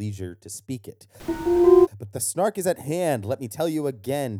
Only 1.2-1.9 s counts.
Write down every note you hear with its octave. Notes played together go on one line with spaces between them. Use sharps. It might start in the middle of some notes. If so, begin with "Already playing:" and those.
E4
F4
F4
F#4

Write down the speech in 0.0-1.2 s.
leisure to speak it.